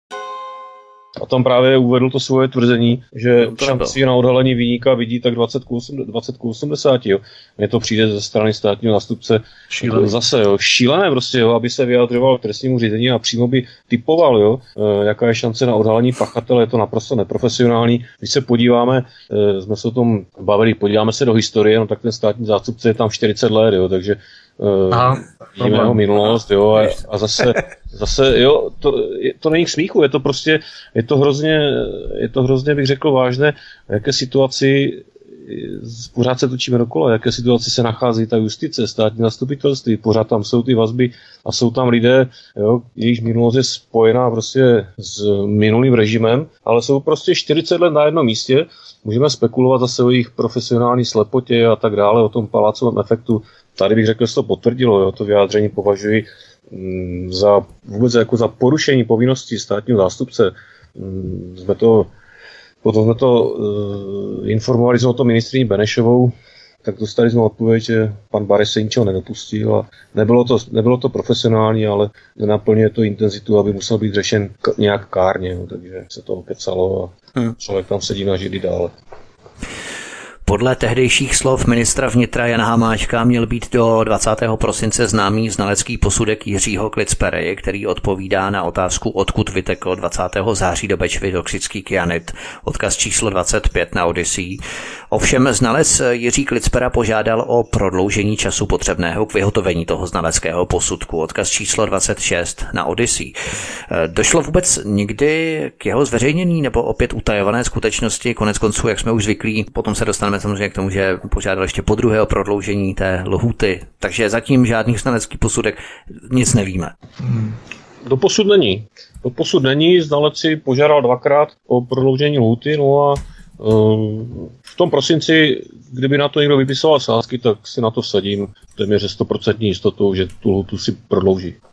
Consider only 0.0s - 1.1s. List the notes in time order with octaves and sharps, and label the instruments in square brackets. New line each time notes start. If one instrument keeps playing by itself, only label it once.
[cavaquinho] G#4 C5 F#5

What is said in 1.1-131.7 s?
a tam právě uvedl to svoje tvrzení, že šanci na odhalení výníka vidí tak 20 k, 8, 20 k 80. Jo. Mně to přijde ze strany státního nástupce šílené. zase jo, šílené prostě, jo, aby se vyjadřoval k trestnímu řízení a přímo by typoval, jo, e, jaká je šance na odhalení pachatele, je to naprosto neprofesionální. Když se podíváme, e, jsme se o tom bavili, podíváme se do historie, no tak ten státní zástupce je tam 40 let, jo, takže Eh, Aha, vidíme jeho minulost, jo, a, a zase, zase, jo, to, to není k smíchu, je to prostě, je to hrozně, je to hrozně, bych řekl, vážné, v jaké situaci pořád se točíme dokola, jaké situaci se nachází ta justice, státní zastupitelství, pořád tam jsou ty vazby a jsou tam lidé, jo, jejichž minulost je spojená prostě s minulým režimem, ale jsou prostě 40 let na jednom místě, můžeme spekulovat zase o jejich profesionální slepotě a tak dále, o tom palácovém efektu tady bych řekl, že to potvrdilo, jo, to vyjádření považuji mm, za vůbec jako za porušení povinností státního zástupce. Mm, jsme to, potom jsme to uh, informovali jsme o tom ministriní Benešovou, tak dostali jsme odpověď, že pan Bareš se ničeho nedopustil a nebylo to, nebylo to profesionální, ale nenaplňuje to intenzitu, aby musel být řešen k, nějak kárně, jo, takže se to okecalo a hmm. člověk tam sedí na židli dále. Podle tehdejších slov ministra vnitra Jana Hamáčka měl být do 20. prosince známý znalecký posudek Jiřího Klicpereje, který odpovídá na otázku, odkud vytekl 20. září do Bečvy toxický kyanit. Odkaz číslo 25 na Odyssey. Ovšem znalec Jiří Klicpera požádal o prodloužení času potřebného k vyhotovení toho znaleckého posudku. Odkaz číslo 26 na Odyssey. Došlo vůbec nikdy k jeho zveřejnění nebo opět utajované skutečnosti? Konec konců, jak jsme už zvyklí, potom se dostaneme samozřejmě k tomu, že požádal ještě po druhé o prodloužení té lhuty. Takže zatím žádný znalecký posudek nic nevíme. Hmm. Do posud není. Do posud není, znalec si požádal dvakrát o prodloužení lhuty, no a uh, v tom prosinci, kdyby na to někdo vypisoval sázky, tak si na to vsadím téměř 100% jistotou, že tu lhutu si prodlouží.